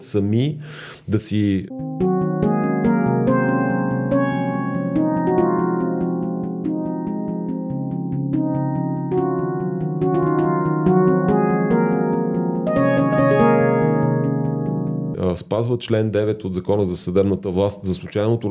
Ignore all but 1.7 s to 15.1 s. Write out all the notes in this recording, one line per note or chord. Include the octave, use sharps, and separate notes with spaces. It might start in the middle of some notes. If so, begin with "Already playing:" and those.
Already playing: C4
D#3
F#3 F#4
D#3
G#3 A#3 G#4
C#4
F#3 A#3 A#4
C3
A#3 C4 C5
C#4
F#3
C3
C4 C#4 C#5
F3
G#3
F3
C4 D#4
F3
F#4
G#3 F4
F3
C4
F3
G#3
F3
C4 D#4
F3
G#3
F3
C4
C#3
F3
C#3
C4 D#4
C#3
F3
C#3
F#4
C#4 F4
D#3
F#3
D#3
C#4 F#4
F4
D#3 D#4
F4
F#3
D#3
F3 F#3 F#4
C4
G#3 C4 G#4
F3
F3 A#3 A#4
C4
C4
F3
G#3
D#5
C3 C#4 C#5
D#3 C#4 C#5
D#5
C3 C#4 C#5
G#4
G#3 A#3 A#4
C3
D#3
C3
C#4
D#3
F#3
D#3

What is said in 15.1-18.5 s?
а, спазват член 9 от Закона за съдебната власт за случайното